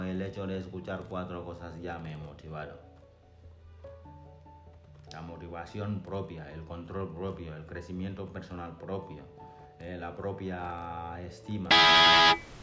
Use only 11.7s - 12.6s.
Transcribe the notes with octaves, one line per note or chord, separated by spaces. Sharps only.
E4 G#4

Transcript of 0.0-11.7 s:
el hecho de escuchar cuatro cosas ya me motivaron. La motivación propia, el control propio, el crecimiento personal propio, eh, la propia estima,